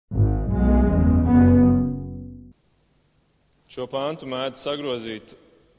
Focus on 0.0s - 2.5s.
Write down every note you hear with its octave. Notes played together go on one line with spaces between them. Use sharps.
G#1 G#2
B1 B2 G#3
F#1 E2 C#3
F#1 F#2 C#3 B3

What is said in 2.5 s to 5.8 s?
Šo pāntu mēdz sagrozīt,